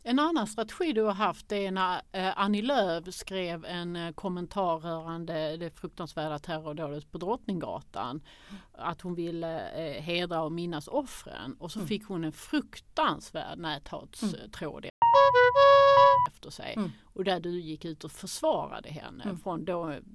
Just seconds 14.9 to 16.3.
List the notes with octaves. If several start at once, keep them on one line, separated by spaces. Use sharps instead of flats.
A#5
C#5 B5
B4
C#5
B5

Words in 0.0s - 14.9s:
En annan strategi du har haft är när eh, Annie Lööf skrev en eh, kommentar rörande det fruktansvärda terrordådet på Drottninggatan. Att hon ville eh, hedra och minnas offren och så mm. fick hon en fruktansvärd näthatstråd mm.